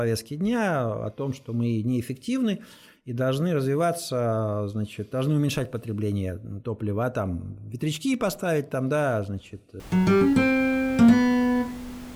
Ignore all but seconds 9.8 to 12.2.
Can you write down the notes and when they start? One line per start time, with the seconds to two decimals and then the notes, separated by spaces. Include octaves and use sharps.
9.92 F#3
10.07 G3
10.21 C#4
10.36 C4
10.99 A#3
11.08 B3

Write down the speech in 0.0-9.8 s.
повестки дня о том, что мы неэффективны и должны развиваться, значит, должны уменьшать потребление топлива, там ветрячки поставить, там, да, значит,